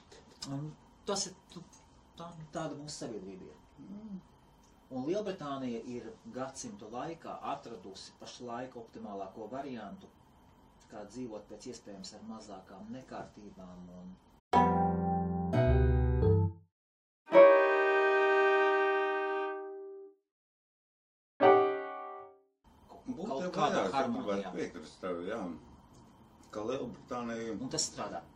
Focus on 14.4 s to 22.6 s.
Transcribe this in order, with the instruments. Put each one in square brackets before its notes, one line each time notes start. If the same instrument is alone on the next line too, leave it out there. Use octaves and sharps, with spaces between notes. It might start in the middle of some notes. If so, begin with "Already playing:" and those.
[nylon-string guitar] F2 G3 [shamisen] B3 [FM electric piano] G5
[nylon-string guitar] B2 D#4 F#5 [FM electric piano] E5
[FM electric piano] C#2 G4
G2 E3 A4
[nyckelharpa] D#4 G4 [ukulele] E4 A#4 C#5
[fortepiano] C#4 D#4 G4 F#5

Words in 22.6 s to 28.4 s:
kaut, kaut Būtu kādā harmonijā. piekrist tev, jā. Ka Lielbritānija Un tas strādā.